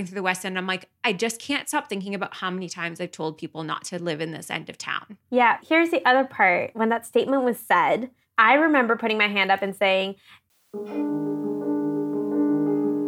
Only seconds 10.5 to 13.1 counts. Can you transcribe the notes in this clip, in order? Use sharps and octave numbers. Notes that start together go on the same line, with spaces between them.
G#3
D4
D#3
G#4
G#3
D4
D#3
G#4
G#3
D4
D#3
G#4
G#3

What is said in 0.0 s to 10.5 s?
through the West End. I'm like, I just can't stop thinking about how many times I've told people not to live in this end of town. Yeah. Here's the other part. When that statement was said, I remember putting my hand up and saying,